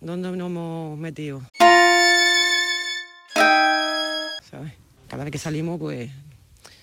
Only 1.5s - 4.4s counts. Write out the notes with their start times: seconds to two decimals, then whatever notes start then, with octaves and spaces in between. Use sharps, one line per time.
1.60 F4 A#5 A6 C#7
3.36 D#4 E5 G5 G#6